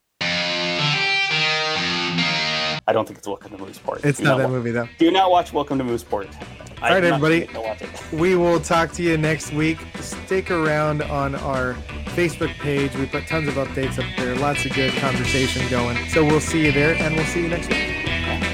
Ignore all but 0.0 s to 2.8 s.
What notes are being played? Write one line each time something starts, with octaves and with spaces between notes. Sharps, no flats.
F2
D3
G4
D#3
F2
D#3 A#3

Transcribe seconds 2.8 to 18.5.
I don't think it's Welcome to Mooseport. It's Do not that wa- movie, though. Do not watch Welcome to Mooseport. All right, everybody. Don't watch it. We will talk to you next week. Stick around on our Facebook page. We put tons of updates up there, lots of good conversation going. So we'll see you there, and we'll see you next week.